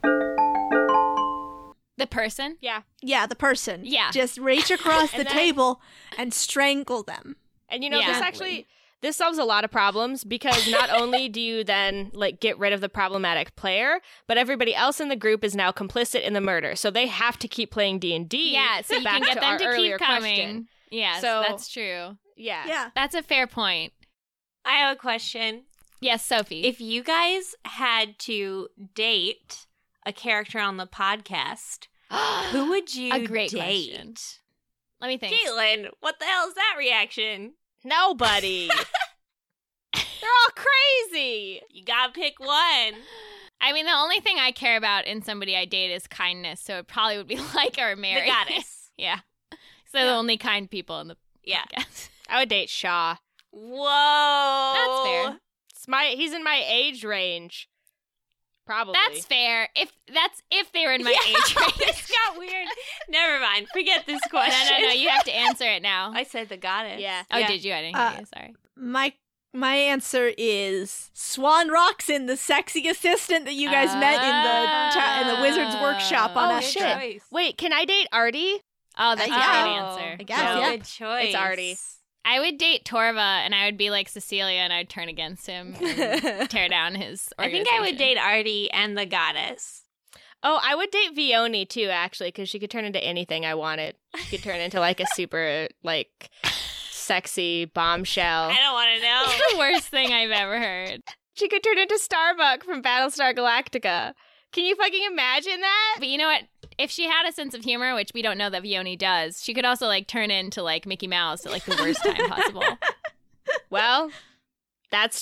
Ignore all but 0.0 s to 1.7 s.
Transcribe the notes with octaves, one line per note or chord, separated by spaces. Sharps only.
D4 A4 C5 E5
E5
A5
G5
D4 A4 C5 E5
C6
A5
C6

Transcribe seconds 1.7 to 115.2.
The person, yeah. Yeah, the person. Yeah. Just reach across the then- table and strangle them. And you know, Yeah. this actually this solves a lot of problems because not only do you then like get rid of the problematic player, but everybody else in the group is now complicit in the murder. So they have to keep playing D&D. yeah, so you can get to them to keep coming. question. Yes, So- that's true. Yeah. Yeah. That's a fair point. I have a question. Yes, Sophie. If you guys had to date a character on the podcast, who would you A great date? question. Let me think. Caitlin, what the hell is that reaction? Nobody. They're all crazy. You gotta pick one. I mean, the only thing I care about in somebody I date is kindness, so it probably would be like our Mary. The goddess. yeah. So the only kind people in the Yeah. podcast. I would date Shaw. Whoa. That's fair. It's my he's in my age range. Probably. That's fair. If that's if they were in my Yeah, age range. this got weird. Never mind. Forget this no, question. no, no. No. You have to answer it now. I said the goddess. Yeah. oh, did you? I didn't Uh, hear you. Sorry. My my answer is Swan Roxon, the sexy assistant that you guys met in the ta- in the Wizards Workshop on Oh, a ship. choice. Wait, can I date Artie? Oh, that's yeah. a great Oh, answer. I guess, no, yeah. Good choice. It's Artie. I would date Torva, and I would be like Cecilia, and I'd turn against him, and tear down his. I think I would date Artie and the goddess. Oh, I would date Vioni too, actually, because she could turn into anything I wanted. She could turn into like a super like sexy bombshell. I don't want to know. It's the worst thing I've ever heard. She could turn into Starbuck from Battlestar Galactica. Can you fucking imagine that? But you know what? If she had a sense of humor, which we don't know that Vioni does, she could also like turn into like Mickey Mouse at like the worst time possible. Well, that's